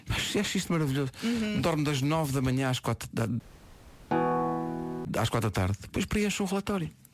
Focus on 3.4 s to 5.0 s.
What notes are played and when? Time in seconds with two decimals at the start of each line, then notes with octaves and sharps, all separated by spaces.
4.11 B2 E3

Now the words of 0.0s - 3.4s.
Mas acho isto maravilhoso. Dorme das nove da manhã às quatro da,